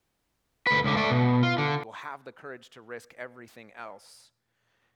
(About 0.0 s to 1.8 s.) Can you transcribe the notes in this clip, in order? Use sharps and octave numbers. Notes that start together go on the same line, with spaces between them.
D2 B4
C#2 D3
A3 D5
B2
F4
D3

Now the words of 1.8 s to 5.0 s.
will have the courage to risk everything else